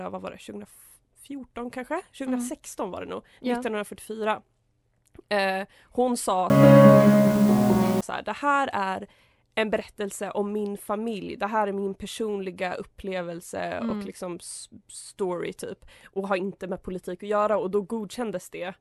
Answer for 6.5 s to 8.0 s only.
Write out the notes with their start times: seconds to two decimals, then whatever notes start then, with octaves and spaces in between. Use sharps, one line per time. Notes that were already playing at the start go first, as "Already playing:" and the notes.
Already playing: C#3 G#3 C#4
6.63 C#4
6.84 G#3
7.06 G#3
7.27 G#3
7.49 B2
7.70 F#3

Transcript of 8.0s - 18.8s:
så här, det här är en berättelse om min familj, det här är min personliga upplevelse Mm. och liksom story typ och har inte med politik att göra och då godkändes det